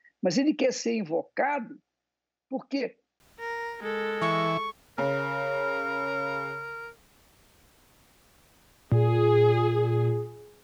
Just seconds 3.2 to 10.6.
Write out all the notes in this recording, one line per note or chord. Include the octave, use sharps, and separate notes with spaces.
A#4
G#3 A4
E3 C#6
C#3 A#4
A#2 G#4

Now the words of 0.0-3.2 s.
mas ele quer ser invocado porque